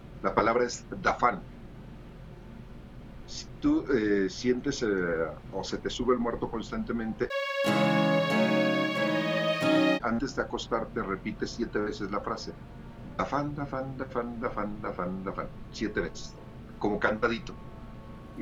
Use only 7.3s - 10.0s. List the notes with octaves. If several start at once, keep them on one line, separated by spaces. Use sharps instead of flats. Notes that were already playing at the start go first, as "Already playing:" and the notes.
Already playing: C#5
E2 C#3 E3 G#3 C#4
C#3 F#3 A3 D#4
G#2 E3 A3 D#5
D#3 F#3 C#4 D#5